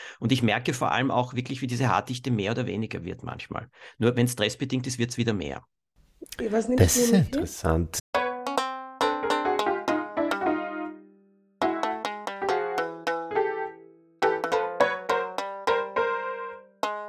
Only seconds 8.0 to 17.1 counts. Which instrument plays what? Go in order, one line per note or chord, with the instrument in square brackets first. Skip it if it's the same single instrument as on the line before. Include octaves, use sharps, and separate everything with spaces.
[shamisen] B3 [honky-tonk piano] B4 C#5
[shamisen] C#4
C4
[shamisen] C4 D4 [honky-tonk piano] A4 B4
[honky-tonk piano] G#4 A#4
[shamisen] C4 D4
[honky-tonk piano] F#4 G#4
[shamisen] G#3
[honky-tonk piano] F4 G4
[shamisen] G#3 [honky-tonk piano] D#4 F4
[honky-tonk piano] D4 E4
[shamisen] G3
[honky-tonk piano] F#4
D#4 F4
[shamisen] G#3 [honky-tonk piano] E4 F#4
[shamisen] A3
G#3
G3
[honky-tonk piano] G4
[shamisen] F3 [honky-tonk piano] F#4 G#4
[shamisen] E3
E3
[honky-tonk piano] G#4
G4 A4
[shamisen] E3 [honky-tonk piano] G4 A4
[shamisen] E3
[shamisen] F3 [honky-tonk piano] A4 B4
[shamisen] F#3 [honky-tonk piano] B4 C#5
[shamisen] F#3 [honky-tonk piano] A#4 C5
[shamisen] G3
[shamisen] G3 [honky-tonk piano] A#4 C5
[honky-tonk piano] A#4 C5
[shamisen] G#3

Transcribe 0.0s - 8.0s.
Und ich merke vor allem auch wirklich, wie diese Haardichte mehr oder weniger wird manchmal. Nur wenn stressbedingt ist, wird's wieder mehr. Was nimmst Das ist interessant.